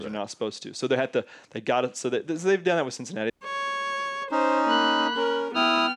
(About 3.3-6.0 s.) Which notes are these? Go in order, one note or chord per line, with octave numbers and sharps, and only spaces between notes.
C#5
C#4 D#4 C5
A#3 B5 F#6
C#4 A#4
B3 E4 G5 D#6 F6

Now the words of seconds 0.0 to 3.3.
you're not supposed to. So they had to, they got it. So, they, so they've done that with Cincinnati.